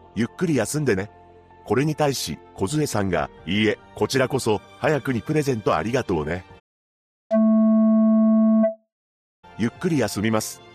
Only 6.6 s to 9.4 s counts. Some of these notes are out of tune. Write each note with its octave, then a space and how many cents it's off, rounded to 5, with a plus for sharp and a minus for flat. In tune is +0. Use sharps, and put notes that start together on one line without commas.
A3 +0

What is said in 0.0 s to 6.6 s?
ゆっくり休んでね。これに対し、小杖さんが、いいえ、こちらこそ、早くにプレゼントありがとうね。